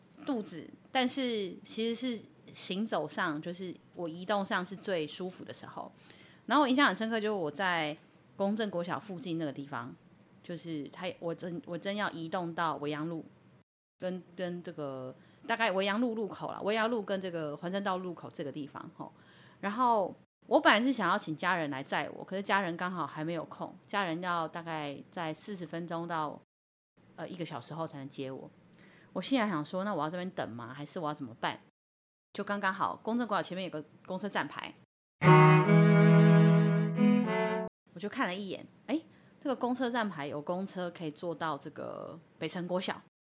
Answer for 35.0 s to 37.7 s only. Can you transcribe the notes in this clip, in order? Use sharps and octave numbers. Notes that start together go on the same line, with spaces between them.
D#3 F#3
E3 G#3
G#3 B3
F#3 A3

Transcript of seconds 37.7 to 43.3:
我就看了一眼，哎，这个公车站牌有公车可以坐到这个北辰国小，